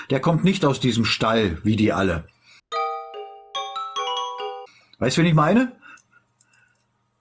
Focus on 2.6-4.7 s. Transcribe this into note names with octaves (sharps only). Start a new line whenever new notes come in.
A#4 E5 G5 D#6
G#4 C#5 G5
G#4 C#5 G5 C#6
E6
G#4 B4 G5 C#6
B5
C#6
G#4 B4 G5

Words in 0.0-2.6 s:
der kommt nicht aus diesem Stall wie die alle.